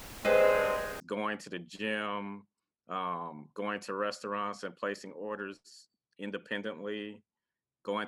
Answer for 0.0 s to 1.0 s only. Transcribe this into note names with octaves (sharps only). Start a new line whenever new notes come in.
G2 G#3 C4 G#4 B4 C5 D#5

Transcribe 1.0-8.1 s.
going to the gym, um, going to restaurants and placing orders independently, going